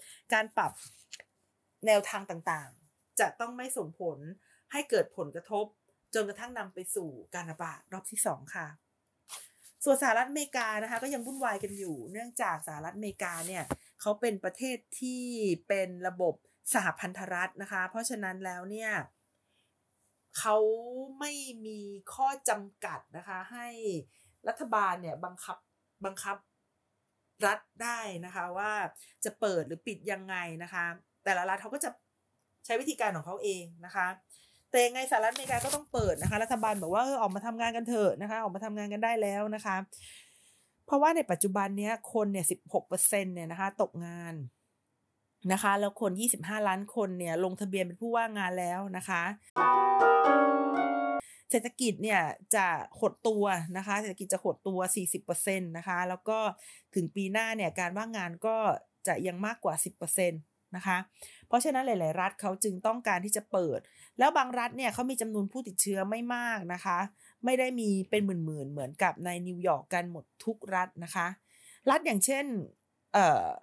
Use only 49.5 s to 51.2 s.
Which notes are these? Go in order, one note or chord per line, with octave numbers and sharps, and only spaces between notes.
B3 F#4 G5 A5
G4
A#3 A#4 E5 D#6
C#4 D4 C#5
F5 F#5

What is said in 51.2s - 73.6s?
เศรษฐกิจเนี่ยจะหดตัวนะคะ เศรษฐกิจจะหดตัวสี่สิบเปอร์เซ็นตนะคะ แล้วก็ถึงปีหน้าเนี่ยการว่างงานก็จะยังมากกว่าสิบเปอร์เซ็นตนะคะเพราะฉะนั้นหลาย ๆ รัฐเขาจึงต้องการที่จะเปิดแล้วบางรัฐเนี่ยเขามีจำนวนผู้ติดเชื้อไม่มากนะคะไม่ได้มีเป็นหมื่น ๆ เหมือนกับในนิวยอร์กกันหมดทุกรัฐนะคะรัฐอย่างเช่นเอ่อ